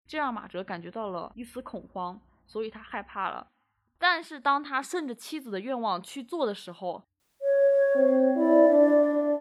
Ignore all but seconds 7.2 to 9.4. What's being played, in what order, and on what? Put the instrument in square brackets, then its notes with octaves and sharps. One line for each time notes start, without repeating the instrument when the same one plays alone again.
[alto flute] C#5
[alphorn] C4
[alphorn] E4 [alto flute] D5
[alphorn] D4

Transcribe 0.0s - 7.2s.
这让马哲感觉到了一丝恐慌，所以他害怕了。但是当他顺着妻子的愿望去做的时候，